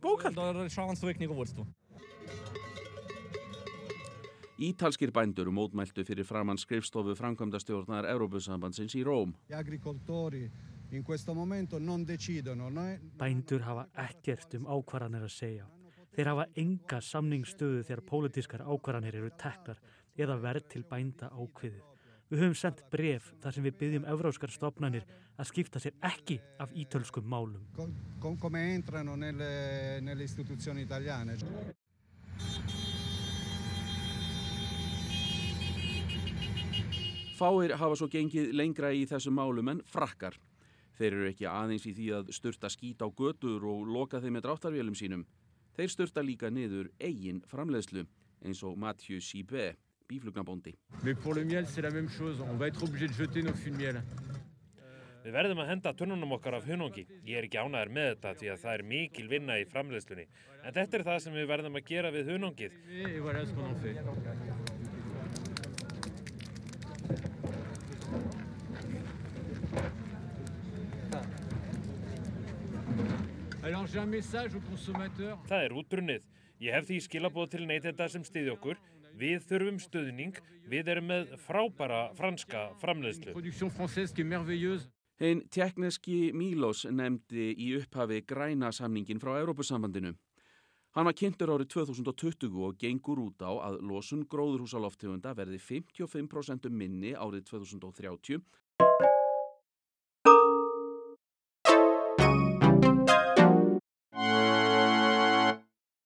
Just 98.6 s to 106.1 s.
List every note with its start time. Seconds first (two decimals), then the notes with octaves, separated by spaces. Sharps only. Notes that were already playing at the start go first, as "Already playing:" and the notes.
98.80 B4 D#5 E5 C6
99.00 C5 D5 G#5
100.25 C#4 A4 A#4 A#5 D6 D#6
101.65 E4 A4 C5 C#5 D#5 E5
102.18 C#2 F#3 D#5 C#6 D#7
102.61 B1 C#3 E3 G3
102.82 C4 C5
103.07 C5 D#5 F5 D#6 G6 G#6
103.37 F3 G3 A#3 D4 F#4
104.15 A2 A3 C#4 F#5 C6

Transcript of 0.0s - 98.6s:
bókaldi. Ítalskir bændur mótmæltu fyrir framann skrifstofu framkvæmdastjórnar Európusambandsins í Róm. Bændur hafa ekkert um ákvarðanir að segja. Þeir hafa enga samningsstöðu þegar pólitískar ákvarðanir eru teknar eða verð til bænda ákviðið. Við höfum sendt bref þar sem við byggjum evróskar stopnarnir að skipta sér ekki af ítölskum málum. Fáir hafa svo gengið lengra í þessum málum en frakkar. Þeir eru ekki aðeins í því að sturta skít á götur og loka þeim með dráttarvélum sínum. Þeir sturta líka niður eigin framleiðslu eins og Mathieu Sibé, bíflugnabóndi. Mais pour le miel, c'est la même chose. On va être obligé de jeter nos fûts de miel. Við verðum að henda tunnunum okkar af hunungi. Ég er ekki ánæður með þetta því að það er mikil vinna í framleiðslunni. En þetta er það sem við verðum að gera við hunungið. Það er útbrunnið. Ég hef því skilabóð til neytenda sem stiði okkur. Við þurfum stuðning. Við erum með frábæra franska framleiðslu. Production française qui est merveilleuse. Hinn tjekneski Mílos nefndi í upphafi græna samningin frá Európusambandinu. Hann var kynntur árið 2020 og gengur út á að losun gróðurhúsaloftegunda verði 55% minni árið 2030